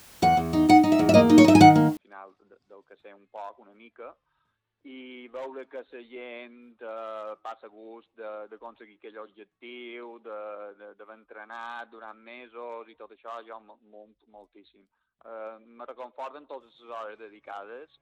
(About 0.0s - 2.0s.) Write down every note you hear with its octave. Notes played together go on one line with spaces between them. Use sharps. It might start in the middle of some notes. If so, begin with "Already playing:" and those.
E2 F#5
E2
D#4
D#4 F#5
D#4
E5
E2
E5
A#3 D#5
D#4
C#5
D#4 E5
G#5
D#3 F#5
A#3